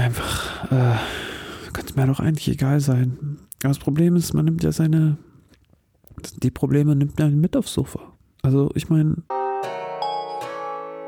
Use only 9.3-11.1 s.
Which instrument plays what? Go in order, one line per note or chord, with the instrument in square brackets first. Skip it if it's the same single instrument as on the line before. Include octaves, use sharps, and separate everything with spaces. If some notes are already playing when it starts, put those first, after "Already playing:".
Already playing: [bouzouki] C4 D#4 G4 [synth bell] A#5
[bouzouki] D#3 F#3 A3
[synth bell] G#5
[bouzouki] E3 A3 C#4